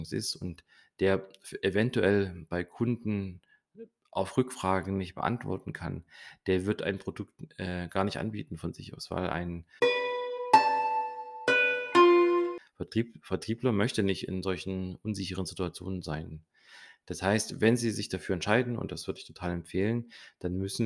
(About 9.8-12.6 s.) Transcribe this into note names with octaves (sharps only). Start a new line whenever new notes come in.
B4
A5
B4
F4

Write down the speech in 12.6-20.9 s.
Vertrieb Vertriebler möchte nicht in solchen unsicheren Situationen sein. Das heißt, wenn Sie sich dafür entscheiden, und das würde ich total empfehlen, dann müssen